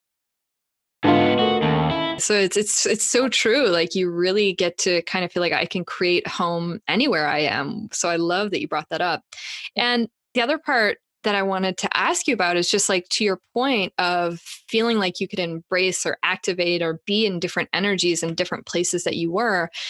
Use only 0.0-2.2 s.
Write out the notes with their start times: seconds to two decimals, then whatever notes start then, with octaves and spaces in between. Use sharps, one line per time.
1.04 G#2 D3 B3 F4 B4 D#5 A5
1.39 A3 F#4 A4 A#4
1.62 D#2 C#4 A5
1.91 E4